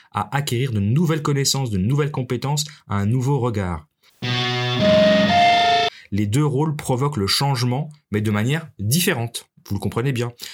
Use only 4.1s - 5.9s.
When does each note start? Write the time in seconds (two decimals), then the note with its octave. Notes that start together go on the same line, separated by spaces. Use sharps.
4.23 B2
4.80 F#2 G#3 D#5
5.28 A4 A#4 F5